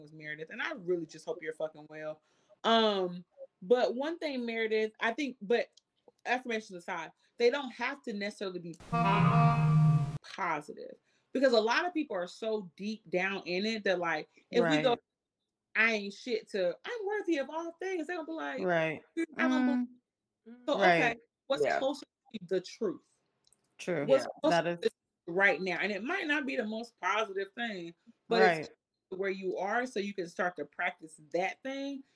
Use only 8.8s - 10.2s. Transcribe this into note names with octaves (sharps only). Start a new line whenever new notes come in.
E3 A#3
G3
G#3
C#3
D#3 A#3
D#3
D#3
C#3